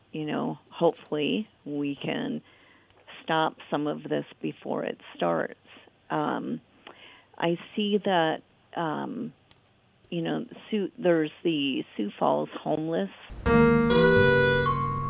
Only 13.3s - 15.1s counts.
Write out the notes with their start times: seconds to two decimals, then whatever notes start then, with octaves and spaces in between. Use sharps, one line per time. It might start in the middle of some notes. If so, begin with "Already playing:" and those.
13.46 D2 D#3 G#3 A#3
13.90 E3 G4 B4
14.16 G2 C#3 F#3
14.66 C6 C#6